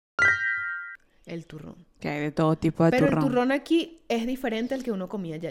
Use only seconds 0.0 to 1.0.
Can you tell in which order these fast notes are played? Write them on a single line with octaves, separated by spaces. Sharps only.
F6 B6 G6 A#6